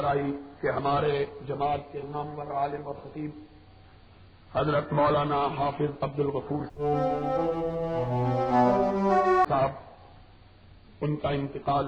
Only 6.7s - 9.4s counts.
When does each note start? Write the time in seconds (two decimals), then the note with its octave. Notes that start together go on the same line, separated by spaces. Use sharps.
6.77 D3
6.92 C4
7.06 D3
7.21 C4
7.35 E3
7.50 E3
7.64 E3
7.79 E3
7.93 B2
8.08 B2
8.23 C4
8.36 B2
8.50 B3
8.66 G3
8.80 G3
8.94 G3
9.09 F#4
9.23 F#4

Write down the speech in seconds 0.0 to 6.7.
آئی کہ ہمارے جماعت کے نامور عالم اور خطیب حضرت مولانا حافظ عبد الغفور